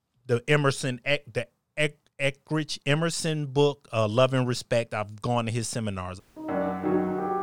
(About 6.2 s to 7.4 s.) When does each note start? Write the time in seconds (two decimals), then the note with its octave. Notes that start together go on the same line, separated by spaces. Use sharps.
6.36 D#4
6.48 F#2 D4
6.83 D#3 F#3 F#4
7.18 G4